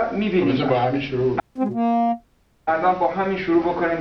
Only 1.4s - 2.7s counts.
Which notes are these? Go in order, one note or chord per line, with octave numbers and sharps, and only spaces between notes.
C4
G#3
B2
A#3